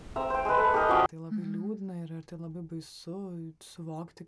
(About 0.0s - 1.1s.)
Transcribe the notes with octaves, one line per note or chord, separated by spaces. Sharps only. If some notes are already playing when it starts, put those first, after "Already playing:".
C4 E5 A#5
C5 G5
G#3 B4
A4 B4
G4 G#4 A#4 D#5
F3 F#3 C#4 D5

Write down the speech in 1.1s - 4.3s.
tai labai mm. liūdna ir, ir tai labai baisu suvokti,